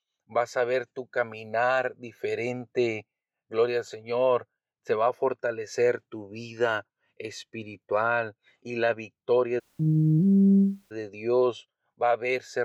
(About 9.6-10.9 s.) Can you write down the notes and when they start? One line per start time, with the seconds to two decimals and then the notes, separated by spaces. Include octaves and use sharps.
9.79 D#3
10.22 G3